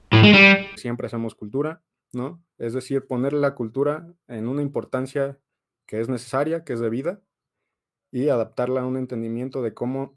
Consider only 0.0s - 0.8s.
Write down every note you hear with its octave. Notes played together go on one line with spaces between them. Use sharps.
A2
G#3
G3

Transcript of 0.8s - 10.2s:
siempre hacemos cultura, ¿no? Es decir, poner la cultura en una importancia que es necesaria, que es debida, y adaptarla a un entendimiento de cómo